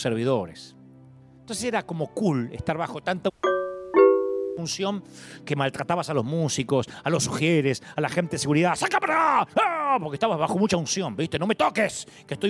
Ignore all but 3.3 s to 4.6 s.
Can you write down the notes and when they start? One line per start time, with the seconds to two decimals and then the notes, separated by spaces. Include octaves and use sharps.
3.43 F#4 C#5 D6
3.94 E4 G4 B4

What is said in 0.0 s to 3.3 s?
servidores. Entonces era como cool estar bajo tanta